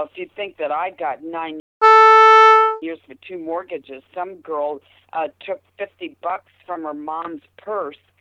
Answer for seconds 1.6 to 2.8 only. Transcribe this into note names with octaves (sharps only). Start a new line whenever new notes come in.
A4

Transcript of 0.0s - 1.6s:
if you think that I got nine